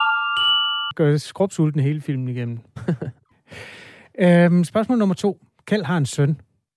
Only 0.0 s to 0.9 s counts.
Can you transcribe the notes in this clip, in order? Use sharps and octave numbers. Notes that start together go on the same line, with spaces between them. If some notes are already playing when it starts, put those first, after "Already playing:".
Already playing: A5 D6 F6 F7
F#7